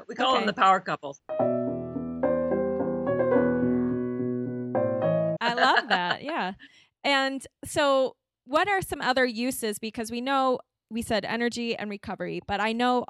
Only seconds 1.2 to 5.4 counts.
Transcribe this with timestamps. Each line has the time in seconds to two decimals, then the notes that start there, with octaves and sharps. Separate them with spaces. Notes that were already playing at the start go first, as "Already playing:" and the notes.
1.29 D#5
1.39 B2 D5 E5
1.67 E2
1.95 E2
2.23 E2 C5 D5
2.51 G3 C5
2.80 E2 C5
3.07 B2 C#5
3.19 C5
3.31 E2 B4 C#5
3.62 B2
3.91 B2
4.19 B2
4.46 B2
4.75 A2 C5 D5
5.02 E3 C#5 D#5